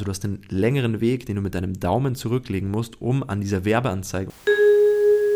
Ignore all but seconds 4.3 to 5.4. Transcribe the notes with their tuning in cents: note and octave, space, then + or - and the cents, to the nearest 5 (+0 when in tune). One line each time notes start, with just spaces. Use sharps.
G#4 +0